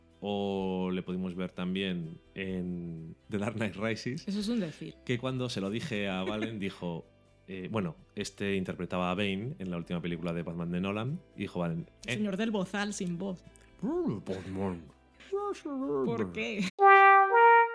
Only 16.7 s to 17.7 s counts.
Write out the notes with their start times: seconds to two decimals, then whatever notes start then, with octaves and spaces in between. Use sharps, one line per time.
16.81 G4
17.32 A#4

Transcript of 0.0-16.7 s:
o le pudimos ver también en The Dark Knight Rises Eso es un decir. que cuando se lo dije a Valen dijo, eh, bueno, este interpretaba a Bane en la última película de Batman de Nolan, y dijo Valen, eh, señor del bozal sin voz. ¿Por qué?